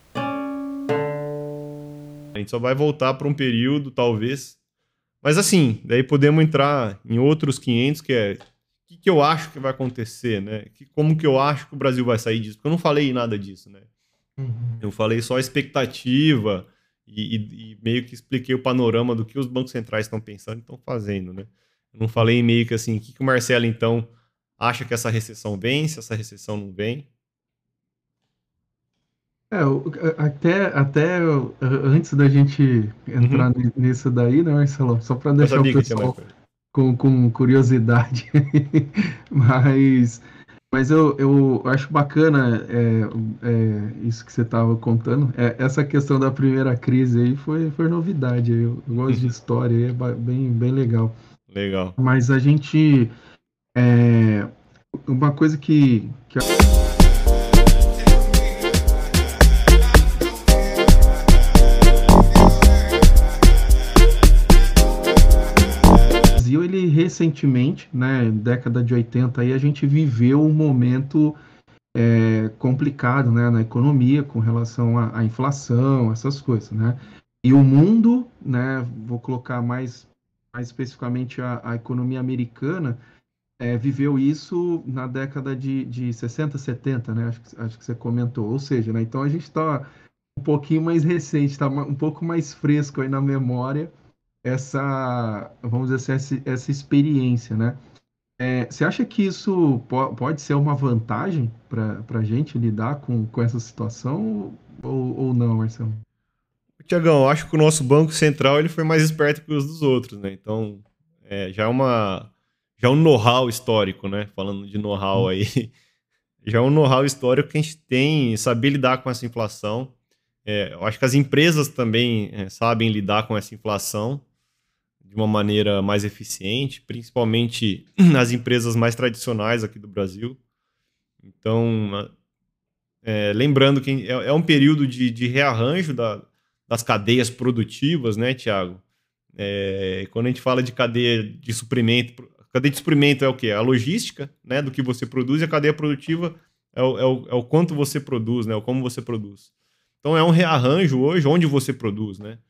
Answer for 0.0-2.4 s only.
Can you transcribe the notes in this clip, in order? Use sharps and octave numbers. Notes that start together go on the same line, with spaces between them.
C#4 D5
D3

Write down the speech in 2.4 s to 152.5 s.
A gente só vai voltar para um período, talvez. Mas assim, daí podemos entrar em outros 500, que é que, que eu acho que vai acontecer, né? Que, como que eu acho que o Brasil vai sair disso? Porque eu não falei nada disso, né? Uhum. Eu falei só a expectativa e, e, e, meio que expliquei o panorama do que os bancos centrais estão pensando e estão fazendo, né? Eu não falei meio que assim, o que, que o Marcelo, então, acha que essa recessão vem, se essa recessão não vem. É, até, até antes da gente entrar uhum. nisso daí, né, Marcelo? Só para deixar o pessoal com, com curiosidade, mas, mas eu, eu acho bacana é, é, isso que você estava contando. É, essa questão da primeira crise aí foi, foi novidade. Eu, eu gosto de história, é bem, bem legal. Legal. Mas a gente. É, uma coisa que, que recentemente, né, década de 80, aí, a gente viveu um momento é, complicado né, na economia com relação à, à, inflação, essas coisas. Né? E o mundo, né, vou colocar mais, mais especificamente a, a economia americana, é, viveu isso na década de, de 60, 70, né? Acho que, acho que você comentou. Ou seja, né, então a gente está um pouquinho mais recente, está um pouco mais fresco aí na memória essa, vamos dizer assim, essa, essa experiência, né? É, você acha que isso po pode ser uma vantagem para a gente lidar com, com essa situação ou, ou não, Marcelo? Tiagão, acho que o nosso Banco Central ele foi mais esperto que os dos outros, né? Então, é, já é uma já é um know-how histórico, né? Falando de know-how aí, já é um know-how histórico que a gente tem saber lidar com essa inflação. É, eu acho que as empresas também é, sabem lidar com essa inflação de uma maneira mais eficiente, principalmente nas empresas mais tradicionais aqui do Brasil. Então, é, lembrando que é, é, um período de, de rearranjo da, das cadeias produtivas, né, Tiago? É, quando a gente fala de cadeia de suprimento, cadeia de suprimento é o quê? A logística né, do que você produz e a cadeia produtiva é o, é o, é o quanto você produz, né, o como você produz. Então é um rearranjo hoje onde você produz, né?